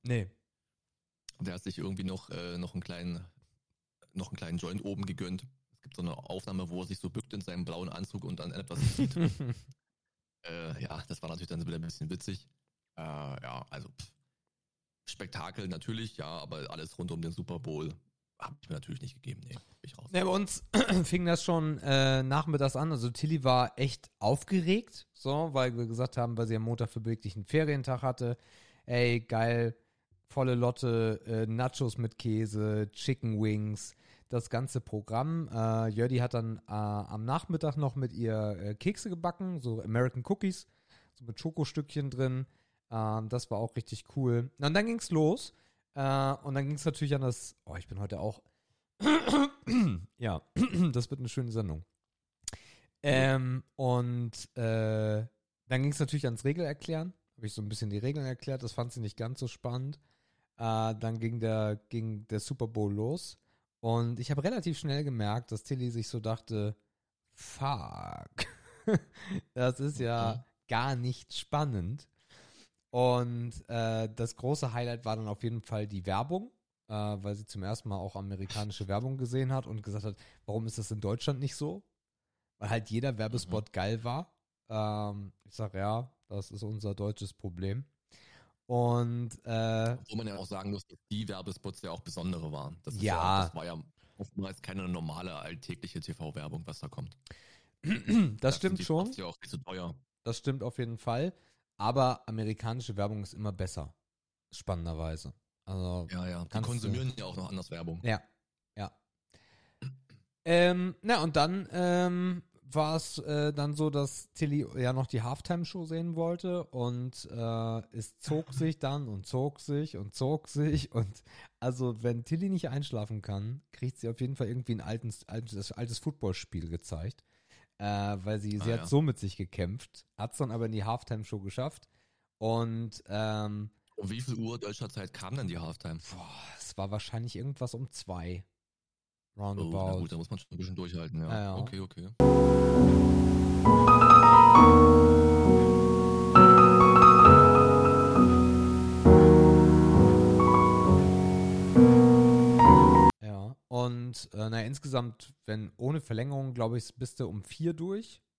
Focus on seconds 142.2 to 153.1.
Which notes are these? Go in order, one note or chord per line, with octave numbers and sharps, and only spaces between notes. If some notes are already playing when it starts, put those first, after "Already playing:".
Already playing: C#2 C#3 F#3 B3
E2 C#3 F#3
A#2 G#3 B3 B5
D#6
E6
D#6
A#5
B5
E2 D#3 A#3 C#6
B2 F#3 A#3
A#2 F#3 B3 E6
D#6
C#6
E6
D#6
D#6
F#2 C#3 G#3 B3 E6
D#6
E6
E2 B2 F#3 D#6
D#2 D#3 F#3 A#3
G#2 F#3 B3
C#6
B5
C#6
F#2 C#3 F#3
B2 A#3
A#5
D#2 C#3 F#3 B3 B5
A#5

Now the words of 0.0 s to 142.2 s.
Nee. Der hat sich irgendwie noch, äh, noch, einen kleinen, noch einen kleinen Joint oben gegönnt. Es gibt so eine Aufnahme, wo er sich so bückt in seinem blauen Anzug und dann etwas sieht. äh, ja, das war natürlich dann wieder ein bisschen witzig. Äh, ja, also pff. Spektakel natürlich, ja, aber alles rund um den Super Bowl habe ich mir natürlich nicht gegeben. Nee, ich raus. Ja, bei uns fing das schon äh, nachmittags an. Also Tilly war echt aufgeregt, so, weil wir gesagt haben, weil sie am Montag verbindlich einen Ferientag hatte. Ey, geil, volle Lotte, äh, Nachos mit Käse, Chicken Wings, das ganze Programm. Äh, Jördi hat dann äh, am Nachmittag noch mit ihr äh, Kekse gebacken, so American Cookies, so mit Schokostückchen drin. Ähm, das war auch richtig cool. Und dann ging's los. Äh, und dann ging's natürlich an das. Oh, ich bin heute auch. ja, das wird eine schöne Sendung. Ähm, und äh, dann ging's natürlich ans Regelerklären. Habe ich so ein bisschen die Regeln erklärt. Das fand sie nicht ganz so spannend. Äh, dann ging der, ging der Super Bowl los. Und ich habe relativ schnell gemerkt, dass Tilly sich so dachte, fuck, das ist ja gar nicht spannend. Und äh, das große Highlight war dann auf jeden Fall die Werbung, äh, weil sie zum ersten Mal auch amerikanische Werbung gesehen hat und gesagt hat, warum ist das in Deutschland nicht so? Weil halt jeder Werbespot geil war. Ähm, ich sag ja, das ist unser deutsches Problem. Und äh, Wo man ja auch sagen muss, dass die Werbespots ja auch besondere waren. Das ist Ja. das war ja oftmals keine normale alltägliche TV-Werbung, was da kommt. das stimmt die schon. Spots ja auch nicht so teuer. Das stimmt auf jeden Fall. Aber amerikanische Werbung ist immer besser. Spannenderweise. Also, Ja, ja. Die Kannst du- konsumieren ja auch noch anders Werbung. ja, ja. Ähm, na, und dann ähm, war es äh, dann so, dass Tilly ja noch die Halftime-Show sehen wollte und äh, es zog sich dann und zog sich und zog sich und also wenn Tilly nicht einschlafen kann, kriegt sie auf jeden Fall irgendwie ein altes, altes, altes Footballspiel gezeigt, äh, weil sie, sie Ah, hat ja. so mit sich gekämpft, hat's dann aber in die Halftime-Show geschafft und ähm, Um wie viel Uhr deutscher Zeit kam denn die Halftime? boah, es war wahrscheinlich irgendwas um zwei. Oh, Roundabout. na gut, da muss man schon ein bisschen durchhalten, ja. Ja, ja. Okay, okay.